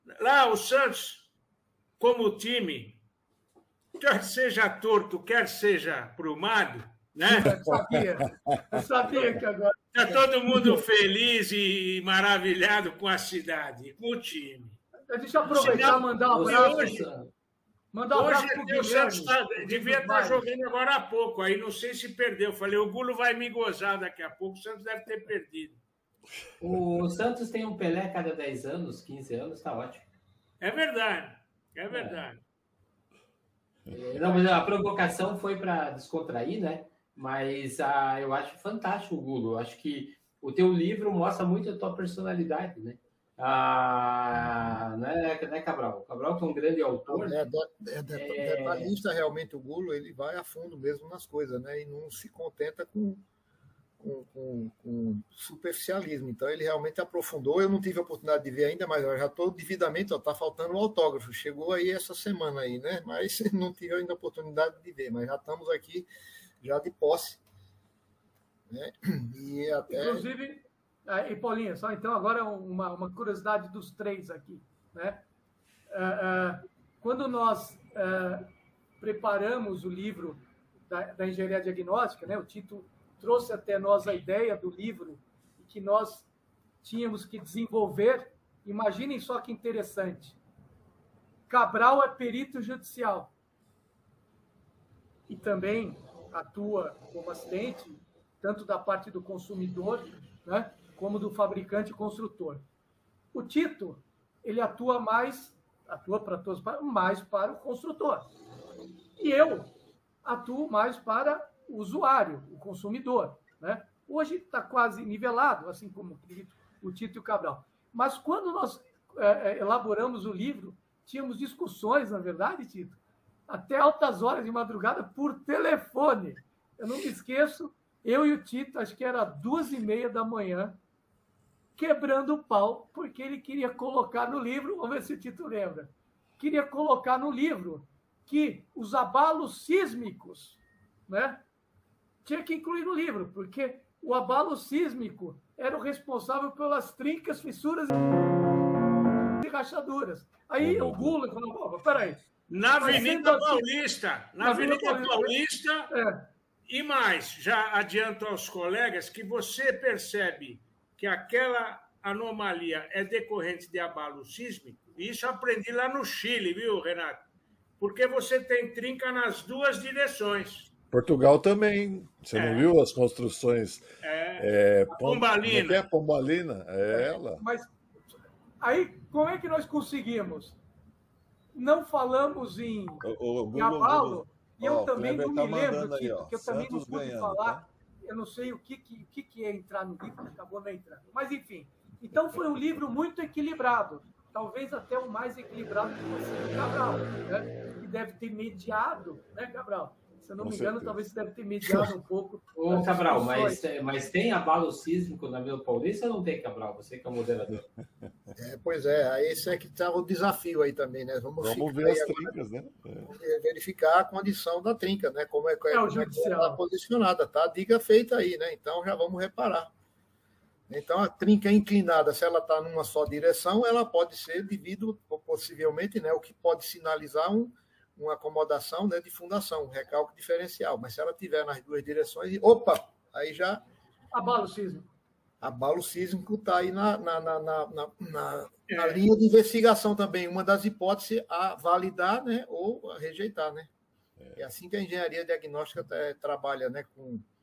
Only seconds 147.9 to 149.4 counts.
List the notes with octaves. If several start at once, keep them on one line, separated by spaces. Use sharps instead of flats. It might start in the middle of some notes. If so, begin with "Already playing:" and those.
Already playing: C#3 B3
F3
C#3
D#2
G1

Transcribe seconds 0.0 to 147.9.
lá o Santos, como time, quer seja torto, quer seja prumado, né? Eu sabia, eu sabia que agora. Está todo mundo feliz e maravilhado com a cidade, com o time. Deixa eu aproveitar e mandar um abraço. Hoje, mandar um abraço o Santos tá, devia estar tá jogando agora há pouco, aí não sei se perdeu. Falei, o Gulo vai me gozar daqui a pouco, o Santos deve ter perdido. O Santos tem um Pelé cada 10 anos, 15 anos, está ótimo. É verdade, é verdade. É. Não, mas a provocação foi para descontrair, né? Mas ah, eu acho fantástico, Gulo. Eu acho que o teu livro mostra muito a tua personalidade, né? Ah, né, né, Cabral? Cabral que é um grande autor. É, é, é, detalhista realmente o Gulo, ele vai a fundo mesmo nas coisas, né? E não se contenta com, com, com, com superficialismo. Então ele realmente aprofundou. Eu não tive a oportunidade de ver ainda, mas já estou devidamente, está faltando o autógrafo. Chegou aí essa semana aí, né? Mas não tive ainda a oportunidade de ver, mas já estamos aqui já de posse. Né? E até... Inclusive, e Paulinha, só então agora uma, uma curiosidade dos três aqui. Né? Uh, uh, quando nós uh, preparamos o livro da, da, engenharia diagnóstica, né, o Tito trouxe até nós a ideia do livro que nós tínhamos que desenvolver. Imaginem só que interessante. Cabral é perito judicial e também atua como assistente, tanto da parte do consumidor, né, como do fabricante construtor. O Tito, ele atua mais, atua para todos, mais para o construtor. E eu atuo mais para o usuário, o consumidor. Né? Hoje está quase nivelado, assim como o Tito e o Cabral. Mas quando nós é, elaboramos o livro, tínhamos discussões, na verdade, Tito, até altas horas de madrugada por telefone. Eu não me esqueço, eu e o Tito, acho que era duas e meia da manhã, quebrando o pau, porque ele queria colocar no livro, vamos ver se o Tito lembra, queria colocar no livro que os abalos sísmicos, né, tinha que incluir no livro, porque o abalo sísmico era o responsável pelas trincas, fissuras